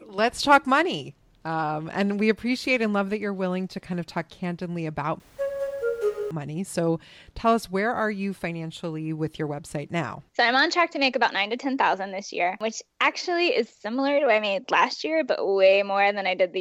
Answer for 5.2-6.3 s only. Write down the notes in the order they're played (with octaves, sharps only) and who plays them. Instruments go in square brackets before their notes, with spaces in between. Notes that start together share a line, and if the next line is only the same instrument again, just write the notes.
[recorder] C#5
C#5
A#4
G#4